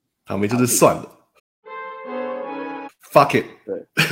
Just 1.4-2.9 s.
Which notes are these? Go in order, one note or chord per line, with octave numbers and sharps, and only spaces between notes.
A4 C5
D3 B3 G#4 A4 C5 C#5
D#3 C#4 A4 B4 G#5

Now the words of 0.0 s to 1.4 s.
躺平就是算了